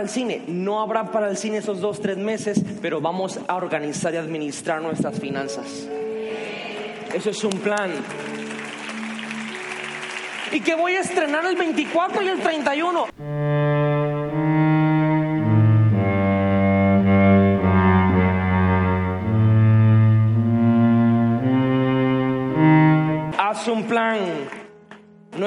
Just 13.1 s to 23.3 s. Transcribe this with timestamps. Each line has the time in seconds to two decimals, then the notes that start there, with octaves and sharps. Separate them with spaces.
13.22 D3
14.31 D#3
15.40 A2
15.95 G2
17.04 G2
17.60 F#2
18.15 F#2
19.23 A2
20.33 A#2
21.42 C3
22.52 D#3